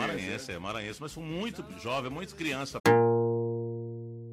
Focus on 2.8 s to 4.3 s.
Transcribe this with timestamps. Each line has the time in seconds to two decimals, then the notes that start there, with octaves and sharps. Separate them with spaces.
2.86 A#2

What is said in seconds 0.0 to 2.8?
maranhense, é. é maranhense, mas foi muito jovem, muito criança